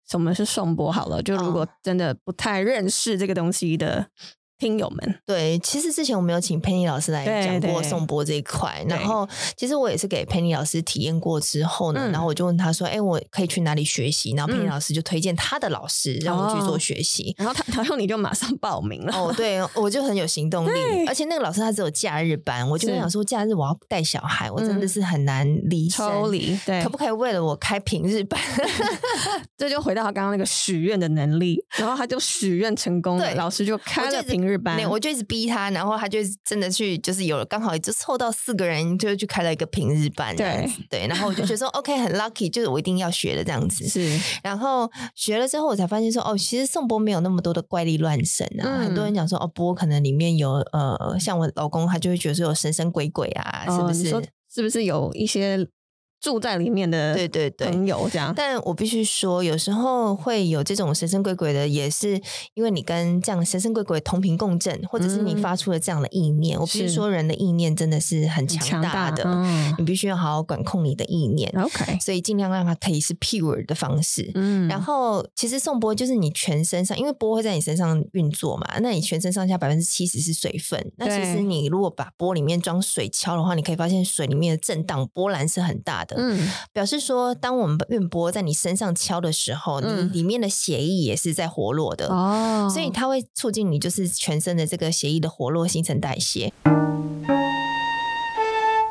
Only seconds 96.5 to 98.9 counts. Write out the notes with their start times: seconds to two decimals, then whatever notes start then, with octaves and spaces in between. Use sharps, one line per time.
96.66 D#3 D4
97.29 C#4 A#5
98.36 A4 A5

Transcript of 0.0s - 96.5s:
什么是颂钵？好了，就如果真的不太认识这个东西的。听友们，对，其实之前我们有请 Penny 老师来讲过颂钵这一块，然后其实我也是给 Penny 老师体验过之后呢，然后我就问他说：“哎，我可以去哪里学习？”然后 Penny 老师就推荐他的老师让我去做学习，然后他然后你就马上报名了。哦，对，我就很有行动力，而且那个老师他只有假日班，我就跟他说假日我要带小孩，我真的是很难离抽离，对，可不可以为了我开平日班？这就回到他刚刚那个许愿的能力，然后他就许愿成功了，老师就开了平。日班，我就一直逼他，然后他就真的去，就是有了刚好就凑到四个人，就去开了一个平日班，对对，然后我就觉得说 OK 很 lucky，就是我一定要学的这样子，是，然后学了之后，我才发现说哦，其实颂钵没有那么多的怪力乱神啊，嗯、很多人讲说哦，钵可能里面有呃，像我老公他就会觉得说有神神鬼鬼啊，是不是？哦、是不是有一些？住在里面的对对对朋友这样，但我必须说，有时候会有这种神神鬼鬼的，也是因为你跟这样神神鬼鬼同频共振，或者是你发出了这样的意念。嗯、我必须说，人的意念真的是很强大的，嗯、你必须要好好管控你的意念。OK，所以尽量让它可以是 pure 的方式。嗯，然后其实颂钵就是你全身上，因为钵会在你身上运作嘛，那你全身上下百分之七十是水分。那其实你如果把钵里面装水敲的话，你可以发现水里面的震荡波澜是很大的。嗯，表示说，当我们运波在你身上敲的时候，嗯、你里面的血液也是在活络的哦，所以它会促进你就是全身的这个血液的活络、新陈代谢。